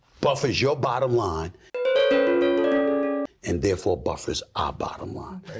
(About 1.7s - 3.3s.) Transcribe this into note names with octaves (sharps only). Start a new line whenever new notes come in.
B4
C5
A4 C#5
C#4 B4
F4
C#4 C#5
A4
D5
C#4
G#4
C#4